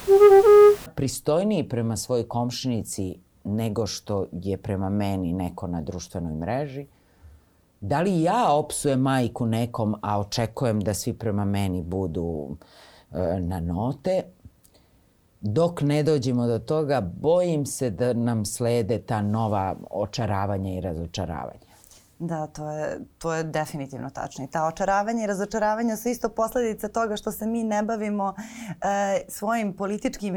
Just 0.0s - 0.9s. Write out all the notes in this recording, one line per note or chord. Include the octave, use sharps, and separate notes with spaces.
G4
G#4
G4
A#4
G#4